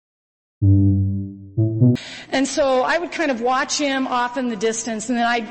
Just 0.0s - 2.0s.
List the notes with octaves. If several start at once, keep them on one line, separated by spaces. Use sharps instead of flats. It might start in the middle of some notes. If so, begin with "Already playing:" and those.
G2
A2
B2